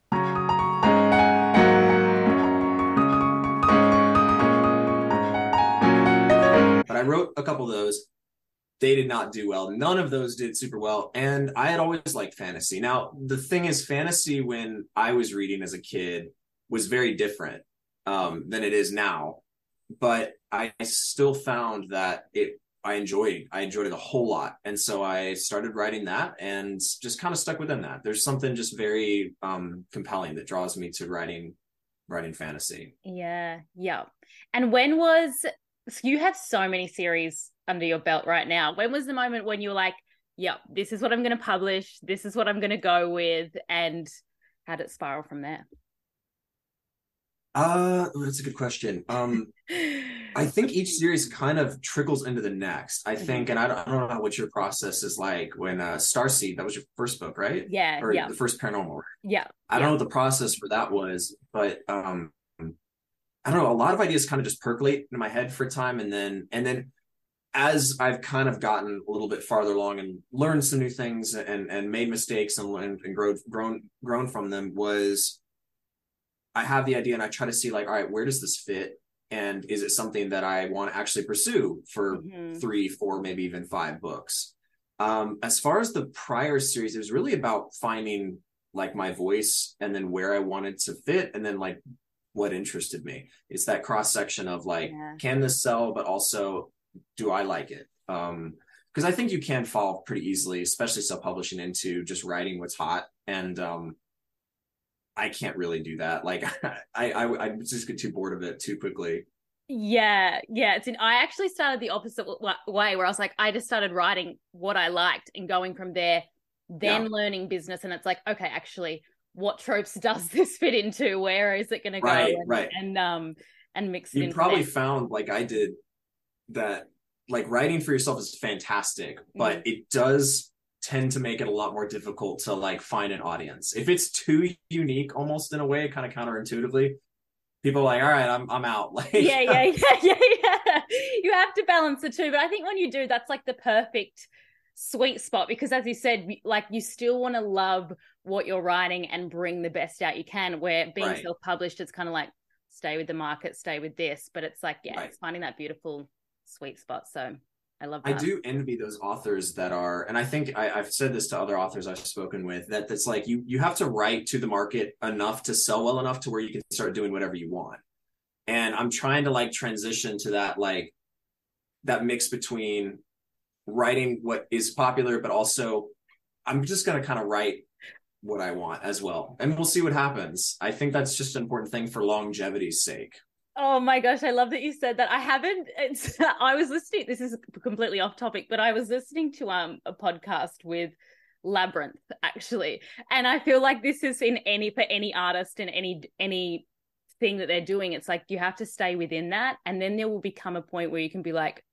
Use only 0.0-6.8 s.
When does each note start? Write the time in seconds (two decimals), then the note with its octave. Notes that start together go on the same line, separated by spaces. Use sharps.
0.12 C#3 F#3 C#4 A#5
0.35 D#6
0.49 A#5
0.59 C#6
0.83 G#2 G#3 C#4 A#5
1.12 F#5
1.19 G#5
1.54 G#2 F#3 A#3 F#5
1.89 F#5
2.26 F#2 F#3 C#4
2.43 A#5
2.61 C#6
2.79 C#6
2.96 C#3 G#3 C#4 D#6
3.13 D#6
3.21 C#6
3.44 C#6
3.63 D#6
3.68 G#2 G#3 C#4 C#6
3.92 C#6
4.15 D#6
4.29 D#6
4.39 A#2 G#3 C#4 C#6
4.64 D#6
4.87 C#6
5.10 G#2 G#3 C#4 A#5
5.34 F#5
5.53 A#5
5.58 G#5
5.81 A#2 F#3 C#4 G#5
6.06 F#5
6.30 D#5
6.42 C#5
6.53 G#2 G#3 C#4 A#4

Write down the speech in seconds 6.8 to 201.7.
But I wrote a couple of those. They did not do well. None of those did super well, and I had always liked fantasy. Now the thing is, fantasy when I was reading as a kid was very different um, than it is now. But I still found that it I enjoyed I enjoyed it a whole lot, and so I started writing that, and just kind of stuck within that. There's something just very um, compelling that draws me to writing writing fantasy. Yeah, yeah. And when was so you have so many series under your belt right now? When was the moment when you were like, "Yep, this is what I'm going to publish. This is what I'm going to go with," and how did it spiral from there? Uh, that's a good question. Um, I think each series kind of trickles into the next. I mm-hmm. think, and I don't, I don't know what your process is like when uh, Starseed. That was your first book, right? Yeah, or yeah. the first paranormal. Yeah, I don't know what the process for that was, but um, I don't know. A lot of ideas kind of just percolate in my head for a time, and then and then as I've kind of gotten a little bit farther along and learned some new things and and made mistakes and and, and grown grown grown from them was I have the idea and I try to see like, all right, where does this fit? And is it something that I want to actually pursue for mm-hmm. three, four, maybe even five books? Um, as far as the prior series, it was really about finding like my voice and then where I wanted to fit and then like what interested me. It's that cross section of like, yeah. can this sell, but also do I like it? Um, because I think you can fall pretty easily, especially self publishing into just writing what's hot. And um, I can't really do that. Like I, I, I just get too bored of it too quickly. Yeah, yeah. It's in, I actually started the opposite way where I was like, I just started writing what I liked and going from there, then yeah. learning business. And it's like, okay, actually, what tropes does this fit into? Where is it going to go? Right, and, right. And um, and mix it. You probably found like I did that. Like writing for yourself is fantastic, but mm. it does tend to make it a lot more difficult to like find an audience. If it's too unique, almost in a way, kind of counterintuitively, people are like, all right, I'm I'm out. Like, yeah, yeah, yeah, yeah, yeah. You have to balance the two, but I think when you do, that's like the perfect sweet spot because, as you said, like you still want to love what you're writing and bring the best out you can. Where being right. self-published, it's kind of like stay with the market, stay with this, but it's like yeah, right. it's finding that beautiful sweet spot. So I love that. I do envy those authors that are, and I think I, have said this to other authors I've spoken with that that's like you you have to write to the market enough to sell well enough to where you can start doing whatever you want. And I'm trying to like transition to that like that mix between writing what is popular, but also I'm just gonna kind of write what I want as well. And we'll see what happens. I think that's just an important thing for longevity's sake. Oh my gosh, I love that you said that. I haven't it's I was listening this is completely off topic, but I was listening to um a podcast with Labrinth actually. And I feel like this is in any for any artist and any any thing that they're doing, it's like you have to stay within that and then there will become a point where you can be like